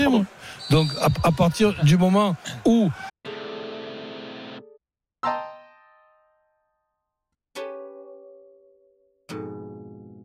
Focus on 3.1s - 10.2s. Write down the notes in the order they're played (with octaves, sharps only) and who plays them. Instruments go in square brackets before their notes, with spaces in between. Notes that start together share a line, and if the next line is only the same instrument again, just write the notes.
[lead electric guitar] A2 C3 [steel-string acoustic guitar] G#4 A4 D5
[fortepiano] D#5 G5 A5 A#5 C6 E6
[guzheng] C#4 G4 B4 C#5 A5
F2 G#2 B2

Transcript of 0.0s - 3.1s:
Pardon, moi. Donc, à, à partir du moment où